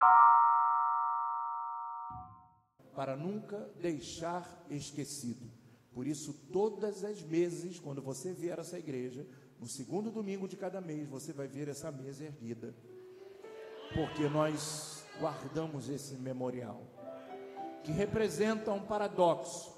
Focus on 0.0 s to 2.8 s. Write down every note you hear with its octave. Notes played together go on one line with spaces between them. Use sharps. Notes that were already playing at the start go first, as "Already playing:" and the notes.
F#5 A#5 C6 D6 E6 F6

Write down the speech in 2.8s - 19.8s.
para nunca deixar esquecido. Por isso, todas as meses, quando você vier a essa igreja, no segundo domingo de cada mês, você vai ver essa mesa erguida, porque nós guardamos esse memorial, que representa um paradoxo,